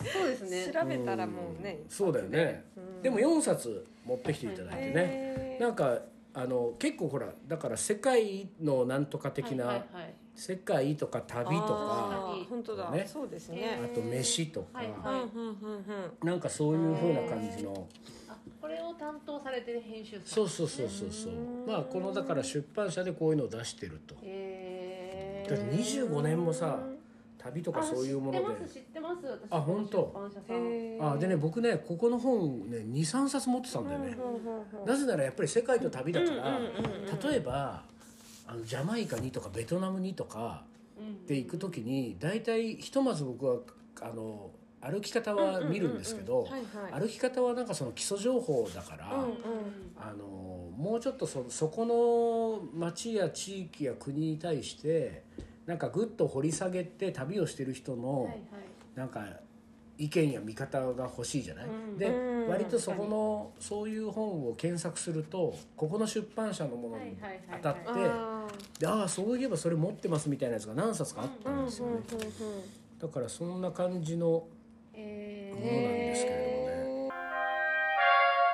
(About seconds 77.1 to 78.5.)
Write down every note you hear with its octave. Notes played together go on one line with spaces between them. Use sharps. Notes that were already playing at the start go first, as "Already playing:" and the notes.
Already playing: C4 F4
D#5 G5
C#5 F5